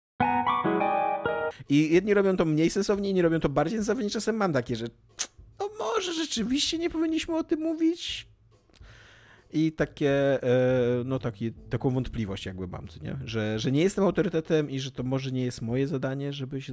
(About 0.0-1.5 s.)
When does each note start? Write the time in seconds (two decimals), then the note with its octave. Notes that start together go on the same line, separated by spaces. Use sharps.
0.20 B3 G#5 A#5
0.47 B5 C#6 D6
0.64 F#3 G#3 E4 G#4
0.80 D5 D#5 G5 G#5
1.26 A#4 D#5